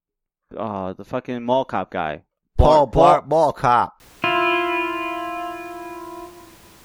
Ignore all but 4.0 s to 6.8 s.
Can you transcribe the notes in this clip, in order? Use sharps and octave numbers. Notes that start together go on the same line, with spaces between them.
E4 F4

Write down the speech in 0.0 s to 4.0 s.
uh the fucking mall cop guy. Paul Paul Blart, Ball Cop.